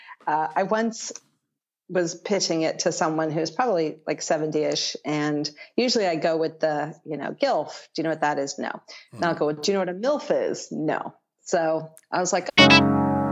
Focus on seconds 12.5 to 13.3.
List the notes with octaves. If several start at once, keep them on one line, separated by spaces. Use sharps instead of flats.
F#2 C#3 G#3 D#4 F#4
E4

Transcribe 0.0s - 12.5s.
Uh, I once was pitching it to someone who's probably like 70ish and usually i go with the you know gilf do you know what that is no mm. i'll go with do you know what a milf is no so i was like